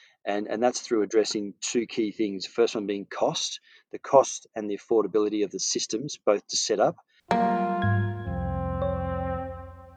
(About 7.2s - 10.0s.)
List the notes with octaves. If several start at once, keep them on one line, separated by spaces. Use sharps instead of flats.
F#3 G3 A#3 F4
G#2 G#6
C2 F2 C4
C#5